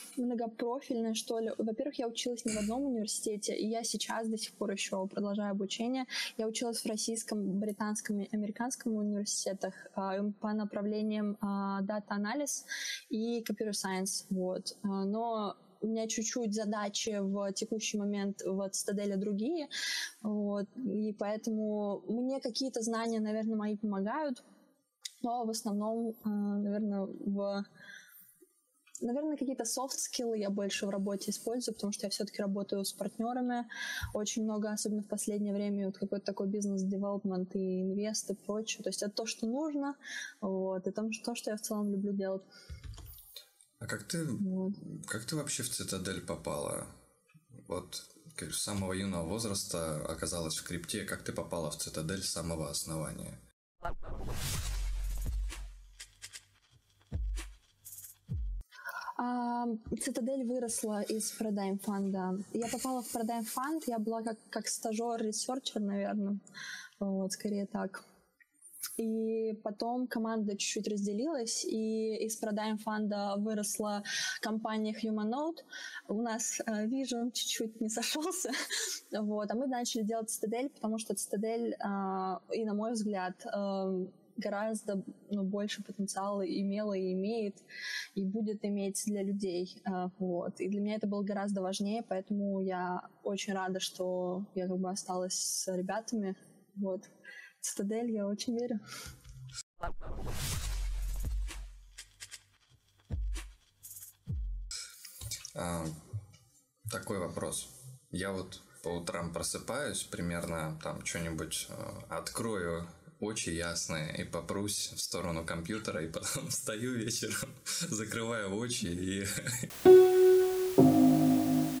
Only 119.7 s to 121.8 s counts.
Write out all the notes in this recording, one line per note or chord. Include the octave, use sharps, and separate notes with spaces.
F#4
G#1